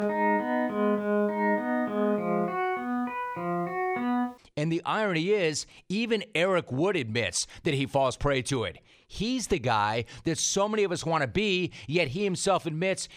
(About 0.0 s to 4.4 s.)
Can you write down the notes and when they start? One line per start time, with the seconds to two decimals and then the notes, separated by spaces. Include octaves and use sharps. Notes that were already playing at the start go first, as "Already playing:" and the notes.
Already playing: G#3
0.09 D#4
0.40 B3
0.69 G#3
0.98 G#3
1.29 D#4
1.58 B3
1.87 G#3
2.18 F3
2.48 F#4
2.77 B3
3.07 B4
3.36 F3
3.67 F#4
3.96 B3